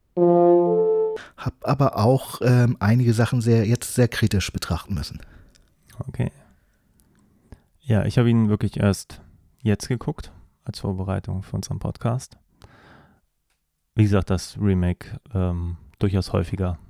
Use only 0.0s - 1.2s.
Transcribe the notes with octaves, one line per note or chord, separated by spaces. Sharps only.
F3
A4